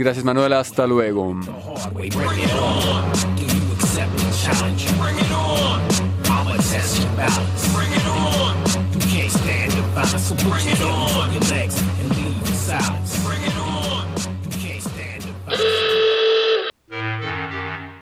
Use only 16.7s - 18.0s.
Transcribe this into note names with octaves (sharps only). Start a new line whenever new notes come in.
A2 A#4
F#2 D#3 A4
F#2 D#3 G4